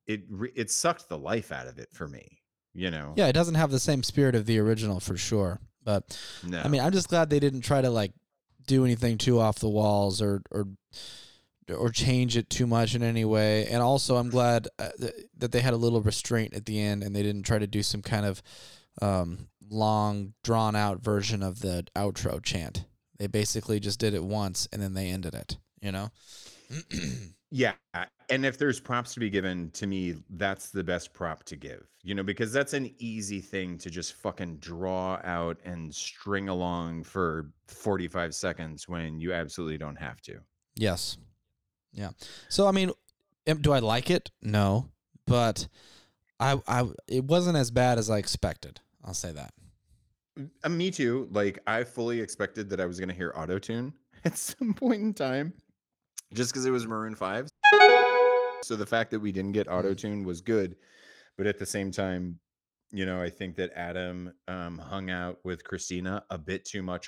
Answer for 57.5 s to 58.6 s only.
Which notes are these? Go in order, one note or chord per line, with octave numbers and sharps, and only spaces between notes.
G#5
G#4
F#5
B4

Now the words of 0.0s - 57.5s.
It re- it sucked the life out of it for me. You know, Yeah, it doesn't have the same spirit of the original for sure. But no, I mean, I'm just glad they didn't try to like do anything too off the walls or or or change it too much in any way. And also, I'm glad uh, that they had a little restraint at the end and they didn't try to do some kind of um, long, drawn out version of the outro chant. They basically just did it once and then they ended it. You know? yeah. And if there's props to be given, to me, that's the best prop to give. You know, because that's an easy thing to just fucking draw out and string along for 45 seconds when you absolutely don't have to. Yes. Yeah. So I mean, do I like it? No, but I I it wasn't as bad as I expected. I'll say that. Uh, me too. Like I fully expected that I was going to hear auto tune at some point in time, just because it was Maroon Five.